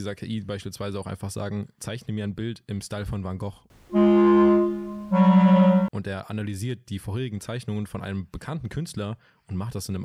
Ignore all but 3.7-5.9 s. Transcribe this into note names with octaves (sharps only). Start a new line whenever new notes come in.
G#3 F4
F#3 G3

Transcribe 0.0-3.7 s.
dieser KI beispielsweise auch einfach sagen, zeichne mir ein Bild im Style von Van Gogh